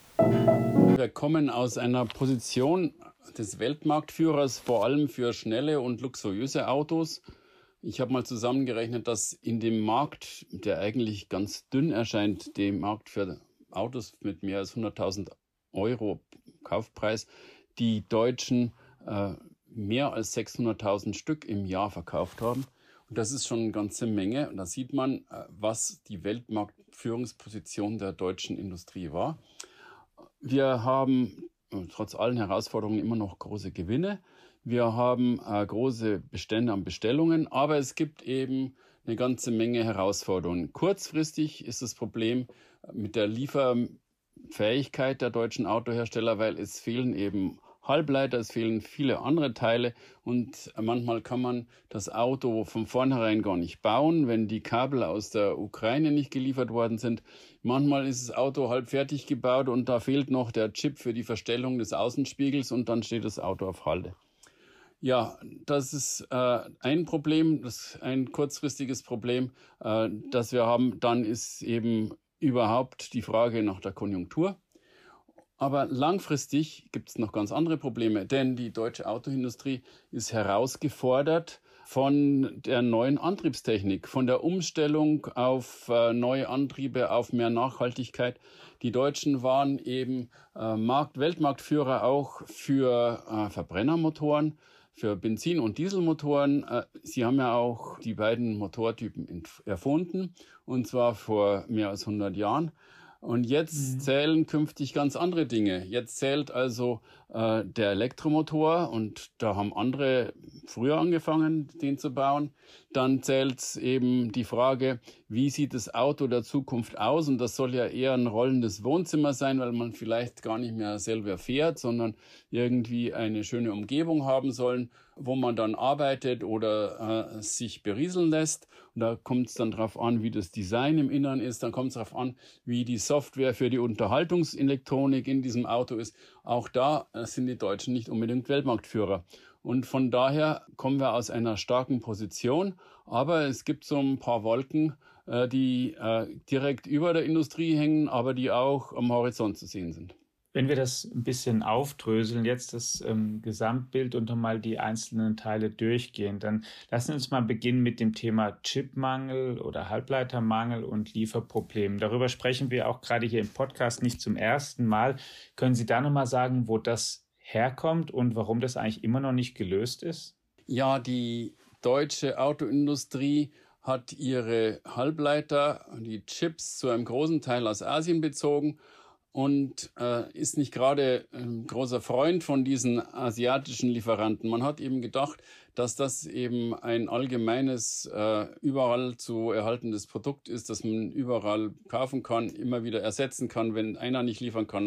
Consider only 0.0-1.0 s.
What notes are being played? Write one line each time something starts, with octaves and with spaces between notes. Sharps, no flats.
C2 A#2 F3 A3 E5
E5
B2 F#3 A#3 C#4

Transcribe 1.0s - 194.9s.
wir kommen aus einer Position des Weltmarktführers, vor allem für schnelle und luxuriöse Autos ich habe mal zusammengerechnet, dass in dem Markt, der eigentlich ganz dünn erscheint, dem Markt für Autos mit mehr als 100.000 Euro Kaufpreis, die Deutschen äh, mehr als 600.000 Stück im Jahr verkauft haben. Und das ist schon eine ganze Menge. Und da sieht man, äh, was die Weltmarktführungsposition der deutschen Industrie war. Wir haben äh, trotz allen Herausforderungen immer noch große Gewinne. Wir haben äh, große Bestände an Bestellungen, aber es gibt eben eine ganze Menge Herausforderungen. Kurzfristig ist das Problem mit der Lieferfähigkeit der deutschen Autohersteller, weil es fehlen eben Halbleiter, es fehlen viele andere Teile und manchmal kann man das Auto von vornherein gar nicht bauen, wenn die Kabel aus der Ukraine nicht geliefert worden sind. Manchmal ist das Auto halb fertig gebaut und da fehlt noch der Chip für die Verstellung des Außenspiegels und dann steht das Auto auf Halde. Ja, das ist äh, ein Problem, das ein kurzfristiges Problem, äh, das wir haben. Dann ist eben überhaupt die Frage nach der Konjunktur. Aber langfristig gibt es noch ganz andere Probleme, denn die deutsche Autoindustrie ist herausgefordert von der neuen Antriebstechnik, von der Umstellung auf äh, neue Antriebe, auf mehr Nachhaltigkeit. Die Deutschen waren eben äh, Markt, Weltmarktführer auch für äh, Verbrennermotoren für Benzin- und Dieselmotoren. Sie haben ja auch die beiden Motortypen erfunden, und zwar vor mehr als 100 Jahren. Und jetzt mhm. zählen künftig ganz andere Dinge. Jetzt zählt also äh, der Elektromotor und da haben andere früher angefangen, den zu bauen. Dann zählt eben die Frage, wie sieht das Auto der Zukunft aus? Und das soll ja eher ein rollendes Wohnzimmer sein, weil man vielleicht gar nicht mehr selber fährt, sondern irgendwie eine schöne Umgebung haben sollen, wo man dann arbeitet oder äh, sich berieseln lässt. Und da kommt es dann drauf an, wie das Design im Inneren ist. Dann kommt es darauf an, wie die Software für die Unterhaltungselektronik in diesem Auto ist. Auch da äh, sind die Deutschen nicht unbedingt Weltmarktführer. Und von daher kommen wir aus einer starken Position. Aber es gibt so ein paar Wolken, äh, die äh, direkt über der Industrie hängen, aber die auch am Horizont zu sehen sind. Wenn wir das ein bisschen aufdröseln, jetzt das ähm, Gesamtbild und nochmal die einzelnen Teile durchgehen, dann lassen wir uns mal beginnen mit dem Thema Chipmangel oder Halbleitermangel und Lieferproblemen. Darüber sprechen wir auch gerade hier im Podcast nicht zum ersten Mal. Können Sie da nochmal sagen, wo das herkommt und warum das eigentlich immer noch nicht gelöst ist? Ja, die deutsche Autoindustrie hat ihre Halbleiter, die Chips zu einem großen Teil aus Asien bezogen und äh, ist nicht gerade ein großer Freund von diesen asiatischen Lieferanten. Man hat eben gedacht, dass das eben ein allgemeines, äh, überall zu erhaltendes Produkt ist, das man überall kaufen kann, immer wieder ersetzen kann. Wenn einer nicht liefern kann,